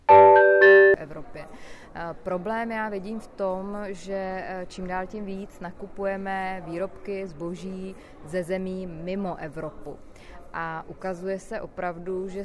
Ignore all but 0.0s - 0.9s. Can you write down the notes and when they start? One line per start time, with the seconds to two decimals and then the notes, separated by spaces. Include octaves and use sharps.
0.09 G4 B4 D5 A5
0.36 G6
0.61 G4 D5 A6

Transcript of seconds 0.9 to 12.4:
Evropě. Eh, problém já vidím v tom, že čím dál tím víc nakupujeme výrobky zboží ze zemí mimo Evropu a ukazuje se opravdu, že